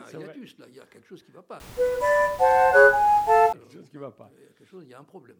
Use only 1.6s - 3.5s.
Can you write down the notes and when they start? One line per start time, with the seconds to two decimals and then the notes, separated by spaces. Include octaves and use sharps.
1.76 B4
2.01 D5 B5
2.39 C5 F#5 A5
2.73 G#4 C#5 B5 F#6
2.92 G#5
3.27 A4 F5 A5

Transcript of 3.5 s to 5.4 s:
Quelque là. chose qui ne va pas. Il y a quelque chose, il y a un problème.